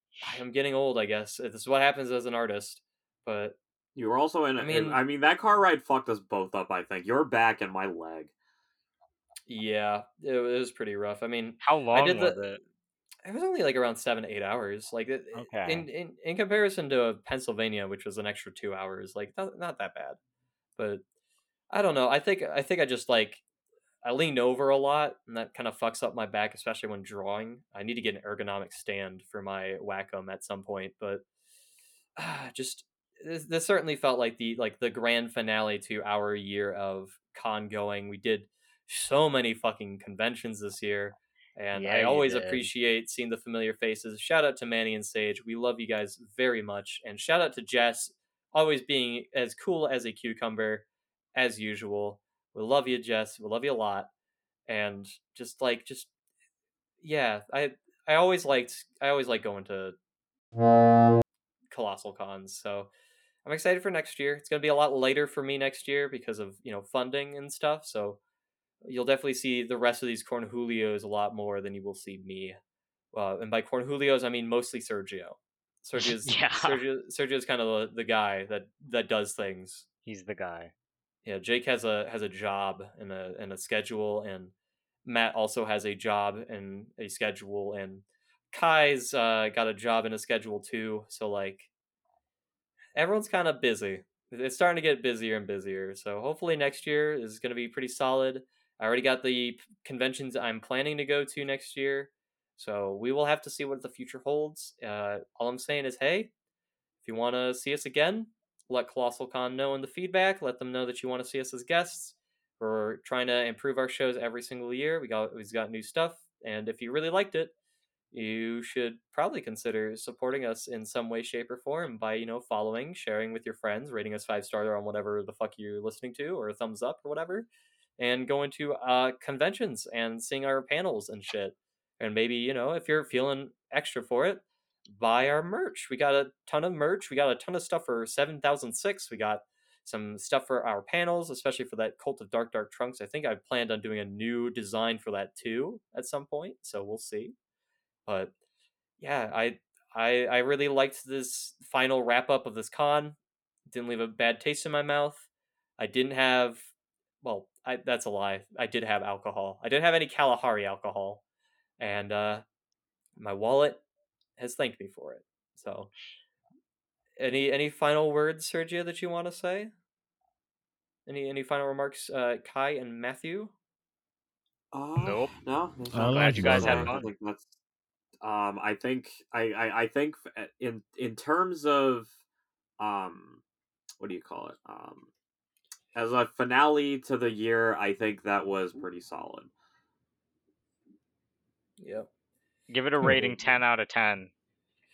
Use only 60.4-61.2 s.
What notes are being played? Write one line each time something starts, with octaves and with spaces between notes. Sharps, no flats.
A#2